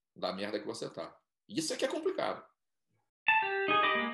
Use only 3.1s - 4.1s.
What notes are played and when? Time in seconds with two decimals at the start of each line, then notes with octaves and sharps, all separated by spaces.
3.28 A5
3.42 G4
3.68 D#4 G#4
3.83 G4 D#5 B5 D6
3.95 G#3 A#3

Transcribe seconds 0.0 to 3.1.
da merda que você está. Isso é que é complicado.